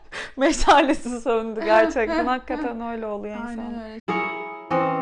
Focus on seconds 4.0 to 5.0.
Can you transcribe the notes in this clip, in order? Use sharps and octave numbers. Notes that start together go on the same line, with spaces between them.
E4 G#4 A#4 C#5
E3 C4 C#4 D#5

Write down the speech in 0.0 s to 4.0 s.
Meşalesi söndü gerçekten. Hakikaten öyle oluyor insan. Aynen öyle.